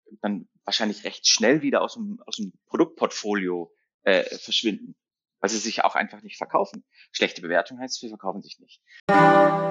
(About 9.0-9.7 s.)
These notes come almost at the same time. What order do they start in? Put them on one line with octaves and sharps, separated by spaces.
G3 D4 E3